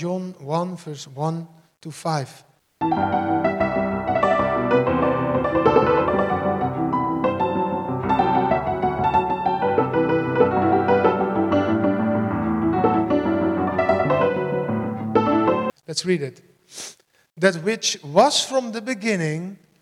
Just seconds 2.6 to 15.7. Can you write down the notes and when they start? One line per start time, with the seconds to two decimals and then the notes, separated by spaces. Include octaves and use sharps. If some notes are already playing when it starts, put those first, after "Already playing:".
2.81 E3 A5
2.91 G5
2.97 G2
3.03 G5
3.12 G2 F#5
3.28 E3
3.44 G3 E5
3.60 C2 E5
3.76 G3
3.92 C2
4.08 C2 F#5
4.15 E5
4.23 G3 D5
4.31 E5
4.39 C2 D5
4.55 B2
4.71 C3 B4
4.87 E2 C5
5.02 C3 D5
5.18 C3
5.34 D2 C5
5.44 D5
5.51 E3 C5
5.66 D2 A4
5.76 A4
5.82 D2 B4
5.97 F#2 C5
6.08 D5
6.13 G3
6.19 D5
6.29 F#2 F#5
6.45 G3
6.61 C3 F#5
6.77 E3
6.93 C3 B5
7.08 E3
7.24 G2 C5
7.40 F#3 A5
7.55 F#3
7.72 F#3
7.88 C3
8.03 C2
8.09 A5
8.19 F#3 G5
8.35 F#3 F#5
8.50 D2 E5
8.66 D2 F#5
8.82 D2 F#5
8.98 D2
9.04 A5
9.14 F#3 A5
9.29 F#3 A5
9.46 F#3 G5
9.62 G2 B4
9.78 C3 A4
9.93 E3 B4
10.09 E3 B4
10.25 C3
10.35 B4
10.40 G2 A4
10.51 F#4
10.57 G2
10.62 E4
10.72 G2 G4
10.88 G2 B4
11.04 F#3 A4
11.19 F#3 G4
11.35 G2 E4
11.51 G2 D4
11.67 A2 E4
11.83 G3 D4
11.99 A2
12.15 A2
12.30 E2
12.46 E2
12.62 E2 E4
12.73 F#4
12.78 F#3
12.84 A4
12.93 F#3 E4
13.10 F#3 D4
13.25 G2 E4
13.41 F#3 E4
13.57 F#2 F#4
13.67 D5
13.73 F#2
13.78 E5
13.89 G3 E5
13.99 E5
14.05 D3
14.10 C5
14.20 F#3 B4
14.36 F#3
14.52 F#3
14.68 A2
14.83 A2
15.00 A2
15.15 A2 A4
15.26 D4
15.31 A2 E4
15.47 F#3 C5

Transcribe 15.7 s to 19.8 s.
Let's read it. That which was from the beginning,